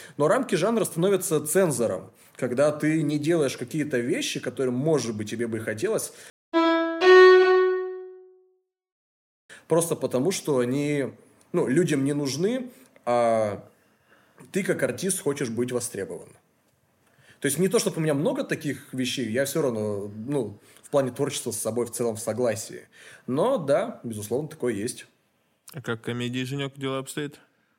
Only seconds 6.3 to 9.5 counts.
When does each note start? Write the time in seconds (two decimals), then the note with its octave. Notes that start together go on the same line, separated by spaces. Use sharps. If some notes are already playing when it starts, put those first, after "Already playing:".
6.54 E4
7.01 F#4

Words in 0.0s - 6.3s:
Но рамки жанра становятся цензором. Когда ты не делаешь какие-то вещи, которые, может быть, тебе бы и хотелось,